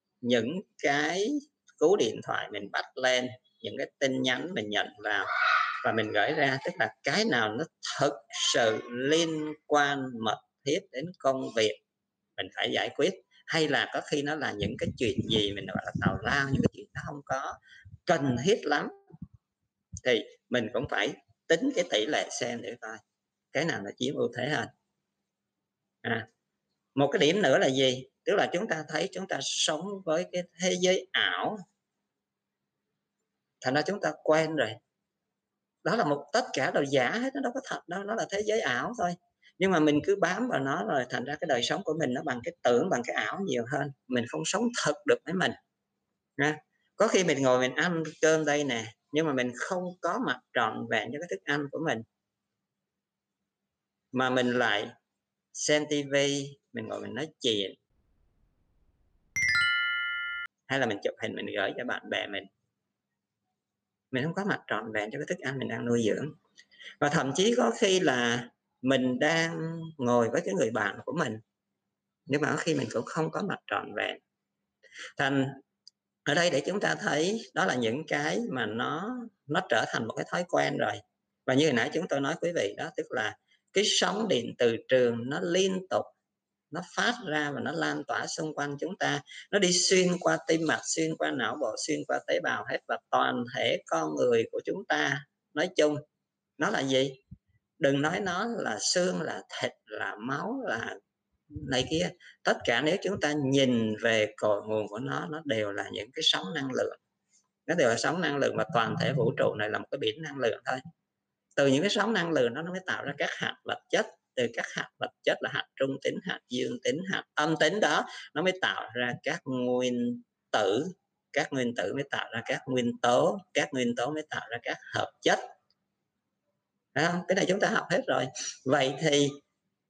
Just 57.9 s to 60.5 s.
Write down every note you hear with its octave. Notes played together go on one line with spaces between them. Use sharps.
C7
B6
A6
F6
F#7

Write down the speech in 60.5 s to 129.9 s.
hay là mình chụp hình mình gửi cho bạn bè mình. Mình không có mặt trọn vẹn cho cái thức ăn mình đang nuôi dưỡng. Và thậm chí có khi là mình đang ngồi với cái người bạn của mình, nhưng mà có khi mình cũng không có mặt trọn vẹn. Thành, ở đây để chúng ta thấy đó là những cái mà nó nó trở thành một cái thói quen rồi và như hồi nãy chúng tôi nói quý vị đó, tức là cái sóng điện từ trường nó liên tục, nó phát ra và nó lan tỏa xung quanh chúng ta. Nó đi xuyên qua tim mạch, xuyên qua não bộ, xuyên qua tế bào hết và toàn thể con người của chúng ta. Nói chung, nó là gì? Đừng nói nó là xương, là thịt, là máu, là này kia. Tất cả nếu chúng ta nhìn về cội nguồn của nó nó đều là những cái sóng năng lượng. Nó đều là sóng năng lượng và toàn thể vũ trụ này là một cái biển năng lượng thôi từ những cái sóng năng lượng đó nó mới tạo ra các hạt vật chất. Từ các hạt vật chất là hạt trung tính, hạt dương tính, hạt âm tính đó, nó mới tạo ra các nguyên tử. Các nguyên tử mới tạo ra các nguyên tố. Các nguyên tố mới tạo ra các hợp chất. Không? cái này chúng ta học hết rồi. Vậy thì